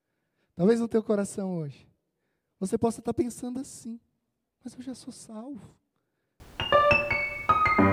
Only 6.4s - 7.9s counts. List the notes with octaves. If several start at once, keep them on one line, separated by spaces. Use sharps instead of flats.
F7
D5
E7
C#7
D#6
C7
G2